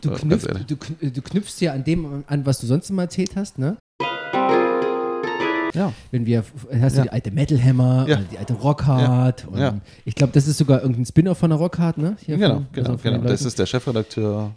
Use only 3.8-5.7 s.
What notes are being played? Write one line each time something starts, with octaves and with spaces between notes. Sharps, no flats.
B4 D#5 F5
G3 C4
F4 G#4 A#4
G#4
A4 A#5
E4 G#4 B4 D5